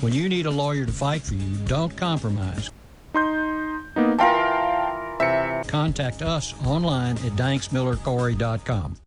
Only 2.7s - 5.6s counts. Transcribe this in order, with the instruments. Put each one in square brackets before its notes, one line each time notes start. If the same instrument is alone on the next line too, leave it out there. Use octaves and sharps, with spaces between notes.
[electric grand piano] D#4 C6 G6
A#3 B3 D#4
[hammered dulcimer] E3 F4 A#4 [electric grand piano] F5 G5 A5
[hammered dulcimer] C3 E3 [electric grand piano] E5 C#7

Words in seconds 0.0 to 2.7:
When you need a lawyer to fight for you, don't compromise.